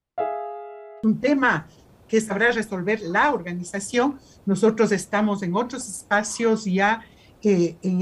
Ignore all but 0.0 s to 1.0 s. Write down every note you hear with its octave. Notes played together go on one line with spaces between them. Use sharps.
G#4 E5 F5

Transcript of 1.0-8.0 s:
un tema que sabrá resolver la organización. Nosotros estamos en otros espacios ya en